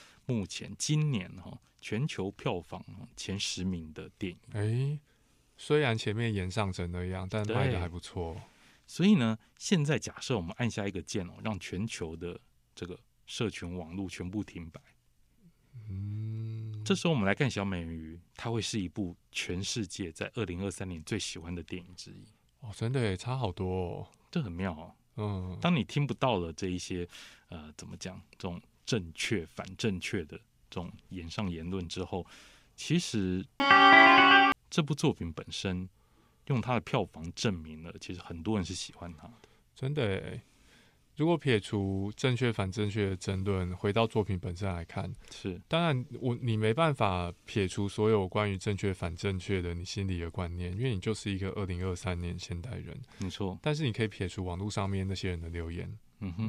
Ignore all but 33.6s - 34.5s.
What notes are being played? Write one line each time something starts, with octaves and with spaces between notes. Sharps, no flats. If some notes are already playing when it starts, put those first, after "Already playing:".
Already playing: C#4
G4
E4
F4
F#4
G4